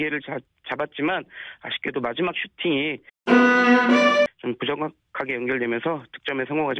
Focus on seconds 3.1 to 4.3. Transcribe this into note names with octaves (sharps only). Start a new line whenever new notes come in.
B3
D5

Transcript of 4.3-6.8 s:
좀 부정확하게 연결되면서 득점에 성공하지